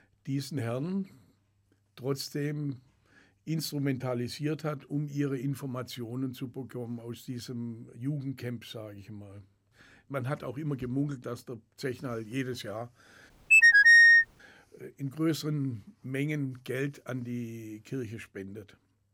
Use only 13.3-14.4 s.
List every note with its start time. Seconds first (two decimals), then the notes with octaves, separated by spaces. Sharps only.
13.51 E7
13.62 A#6
13.73 G#6
13.85 A#6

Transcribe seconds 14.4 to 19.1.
äh, in größeren Mengen Geld an die Kirche spendet.